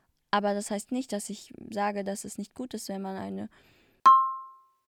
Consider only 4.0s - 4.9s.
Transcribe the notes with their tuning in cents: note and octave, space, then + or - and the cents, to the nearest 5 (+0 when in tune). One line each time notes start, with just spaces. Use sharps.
C6 +20 E6 +0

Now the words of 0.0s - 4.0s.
Aber das heißt nicht, dass ich sage, dass es nicht gut ist, wenn man eine,